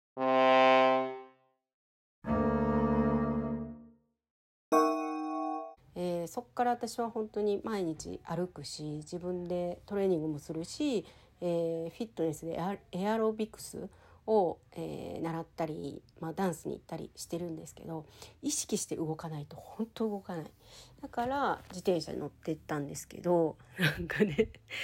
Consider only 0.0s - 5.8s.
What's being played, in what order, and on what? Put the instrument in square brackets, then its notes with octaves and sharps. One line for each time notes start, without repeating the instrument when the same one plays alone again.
[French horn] C3
[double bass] D2 A#3
[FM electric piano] D#4 A#4 E5 F#5 G5 C#6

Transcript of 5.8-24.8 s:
えー、そっから私は本当に毎日歩くし自分でトレーニングもするし、えー、フィットネスでエアロビクスを、えー、習ったり、まあ、ダンスに行ったりしてるんですけど意識して動かないと本当動かないだから自転車に乗ってったんですけどなんかね